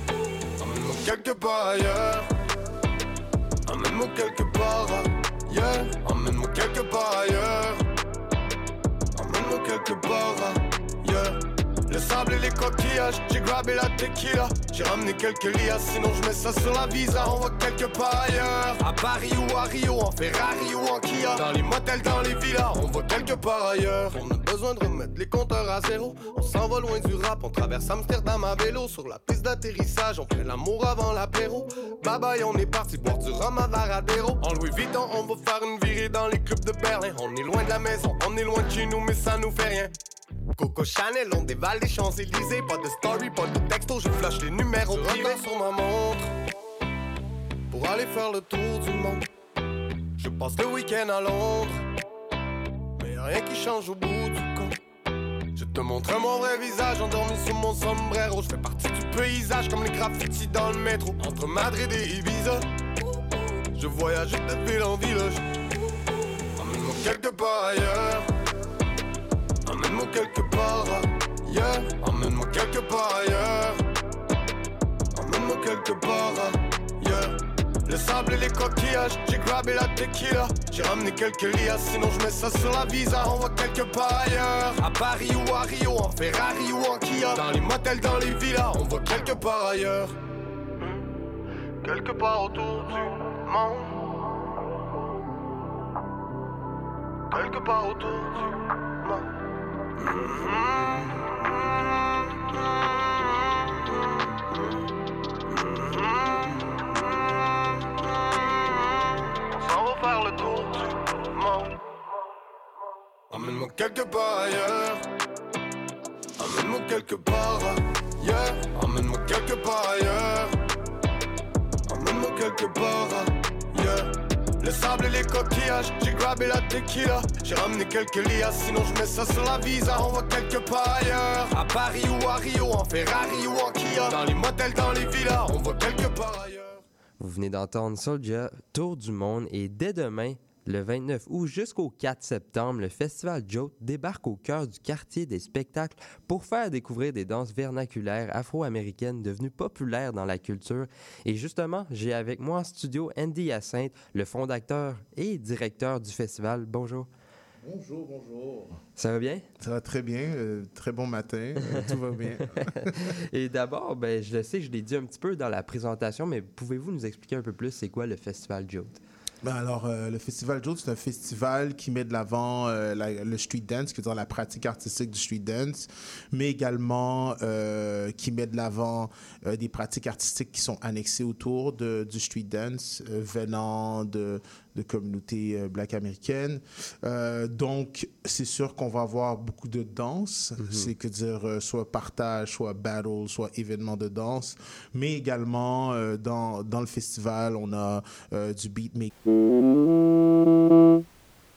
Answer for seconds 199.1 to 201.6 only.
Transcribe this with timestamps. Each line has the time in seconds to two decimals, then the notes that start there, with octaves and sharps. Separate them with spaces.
199.26 A2
199.50 B2
199.61 C3
199.74 D3
199.86 E3
200.45 E3
200.70 E3